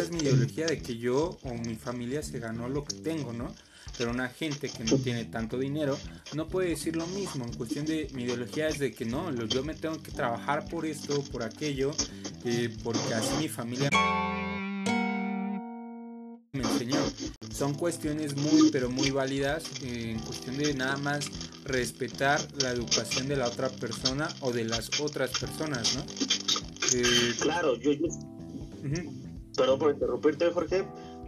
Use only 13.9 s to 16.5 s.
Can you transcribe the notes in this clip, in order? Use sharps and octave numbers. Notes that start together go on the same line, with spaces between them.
F2 G3 F#5 A5 C#6 C#7 D7
A#3 F#5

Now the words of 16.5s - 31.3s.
me enseñó. Son cuestiones muy, pero muy válidas eh, en cuestión de nada más respetar la educación de la otra persona o de las otras personas, ¿no? Eh, claro, yo... Perdón por interrumpirte, Jorge,